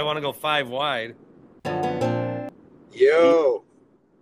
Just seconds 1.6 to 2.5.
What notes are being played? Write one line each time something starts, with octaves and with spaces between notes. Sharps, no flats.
F#2 D3 F3 B3 C#4
B3 C#4
A#2 F3 C4 D4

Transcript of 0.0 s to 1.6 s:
I want to go five wide.